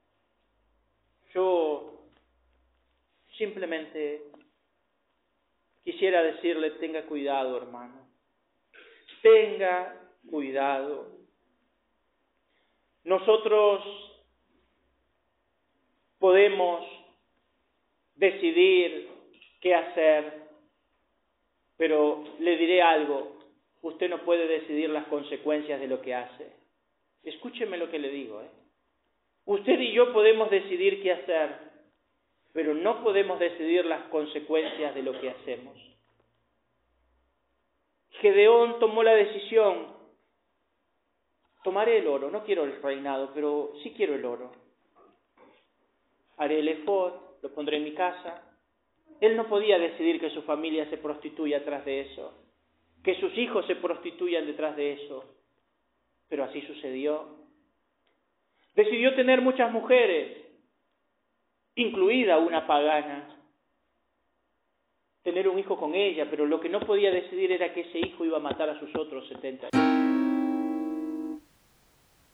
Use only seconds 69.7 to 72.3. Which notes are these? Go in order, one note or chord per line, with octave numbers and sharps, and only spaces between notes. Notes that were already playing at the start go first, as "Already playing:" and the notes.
C4 D#4 E4 A#4 C#5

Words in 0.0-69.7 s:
Yo simplemente quisiera decirle, tenga cuidado, hermano. Tenga cuidado nosotros podemos decidir qué hacer, pero le diré algo, usted no puede decidir las consecuencias de lo que hace. Escúcheme lo que le digo. ¿eh? Usted y yo podemos decidir qué hacer, pero no podemos decidir las consecuencias de lo que hacemos. Gedeón tomó la decisión, tomaré el oro, no quiero el reinado, pero sí quiero el oro. Haré el efod, lo pondré en mi casa. Él no podía decidir que su familia se prostituya detrás de eso, que sus hijos se prostituyan detrás de eso, pero así sucedió. Decidió tener muchas mujeres, incluida una pagana, tener un hijo con ella, pero lo que no podía decidir era que ese hijo iba a matar a sus otros 70